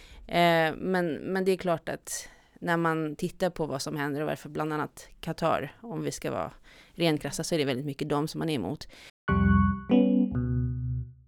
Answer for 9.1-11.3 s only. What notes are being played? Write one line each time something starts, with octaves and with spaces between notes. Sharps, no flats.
C2 F2 G3 C#6 F#6
G3 B3 C#4
C#2 B2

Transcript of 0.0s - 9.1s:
Eh, men, men det är klart att när man tittar på vad som händer och varför bland annat Qatar, om vi ska vara renkrassa, så är det väldigt mycket dem som man är emot.